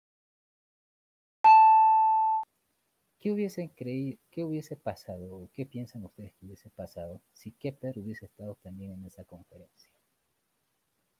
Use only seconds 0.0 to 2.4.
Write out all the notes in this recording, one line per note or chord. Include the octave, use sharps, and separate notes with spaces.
A5